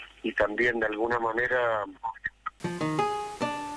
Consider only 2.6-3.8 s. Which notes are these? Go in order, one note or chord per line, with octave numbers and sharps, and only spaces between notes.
F3
D#3
G#4
D4